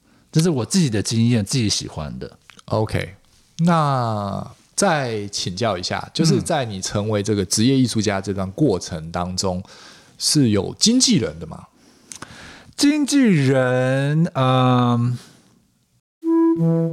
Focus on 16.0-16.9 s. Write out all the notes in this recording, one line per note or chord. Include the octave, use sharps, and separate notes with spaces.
E4
E3